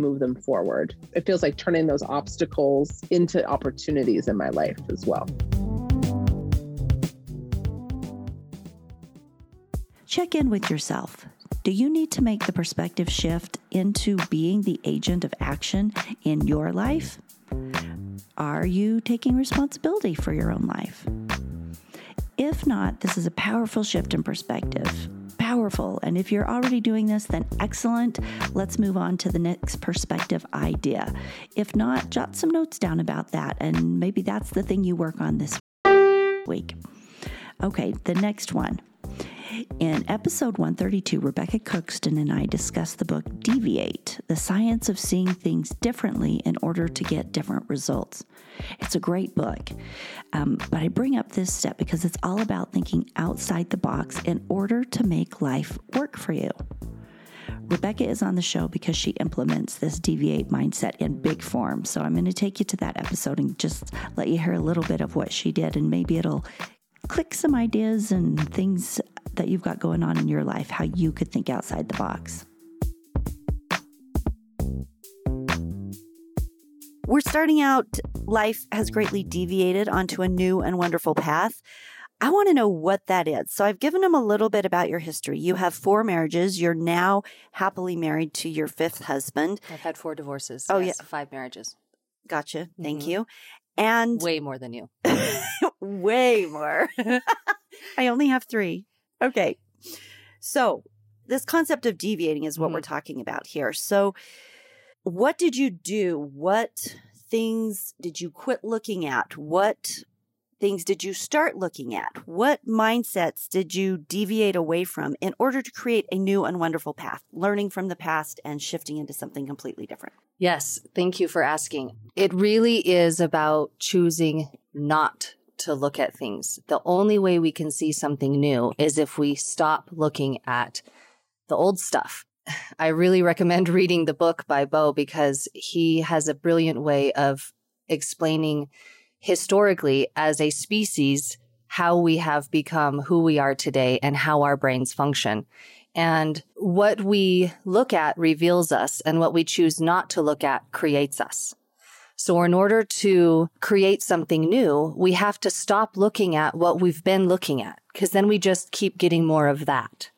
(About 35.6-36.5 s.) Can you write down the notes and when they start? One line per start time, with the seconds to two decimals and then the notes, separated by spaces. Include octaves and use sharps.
35.85 G4